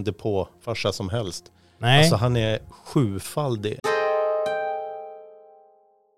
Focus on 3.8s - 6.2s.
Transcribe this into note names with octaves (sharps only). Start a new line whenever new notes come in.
G#4 A4 C5 D#5 G5 C6
G5